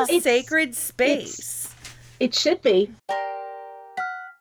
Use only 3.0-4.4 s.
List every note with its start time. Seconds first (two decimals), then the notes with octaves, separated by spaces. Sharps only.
3.09 G4 A#4 D5 C6
3.97 F#5 F6 B6